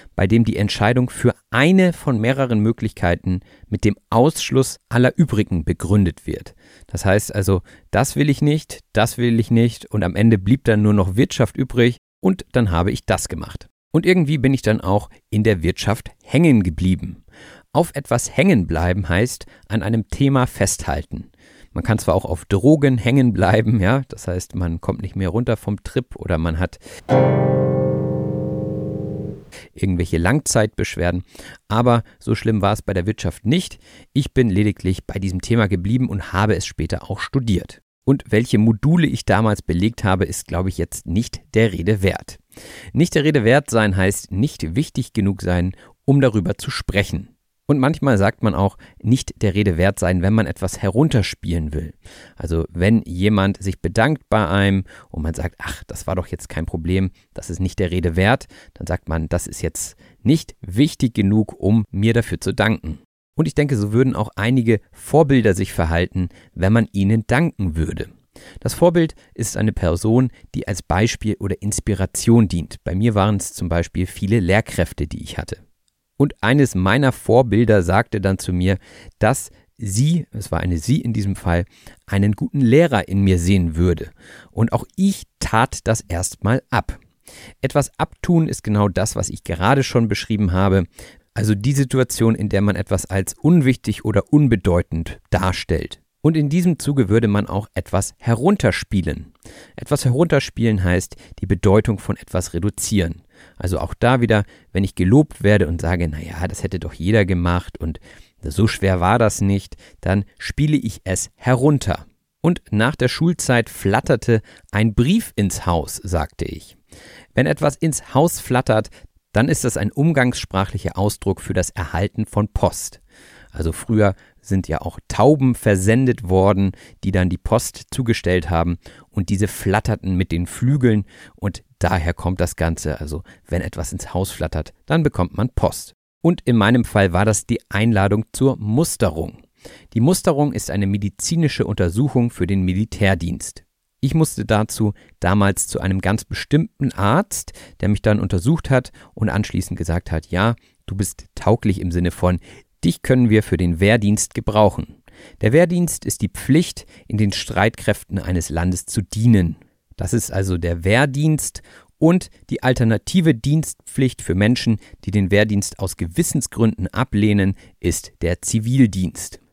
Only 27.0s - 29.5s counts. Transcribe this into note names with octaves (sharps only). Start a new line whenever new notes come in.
F2 G#2 C3 D#3 G3